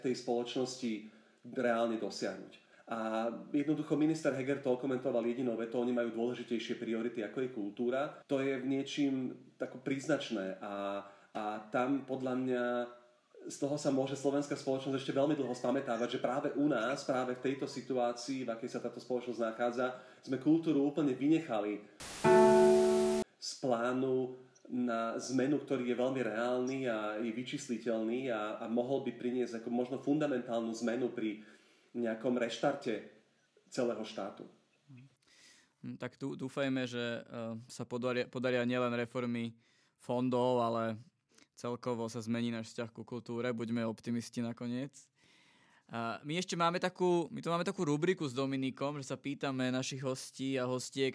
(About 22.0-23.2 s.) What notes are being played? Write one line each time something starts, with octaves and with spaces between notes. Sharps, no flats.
A3 F#4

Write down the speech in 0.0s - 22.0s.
tej spoločnosti reálne dosiahnuť. A jednoducho minister Heger to komentoval jedinou vetou, oni majú dôležitejšie priority ako je kultúra. To je v niečím tako príznačné a, a tam podľa mňa z toho sa môže slovenská spoločnosť ešte veľmi dlho spamätávať, že práve u nás, práve v tejto situácii, v akej sa táto spoločnosť nachádza, sme kultúru úplne vynechali